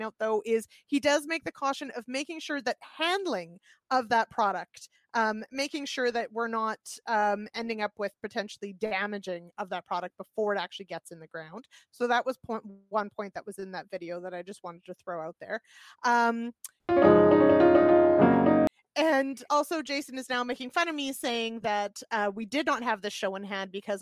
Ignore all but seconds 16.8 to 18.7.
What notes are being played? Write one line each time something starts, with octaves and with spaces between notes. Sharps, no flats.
F4
C#4
F#2 C#3 F3 G#3 D#4
D#4
C#4
D#4
F4
D#4
F4
F2 C#3 F#3 A#3
D#4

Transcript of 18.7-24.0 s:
and also, Jason is now making fun of me saying that uh, we did not have this show in hand because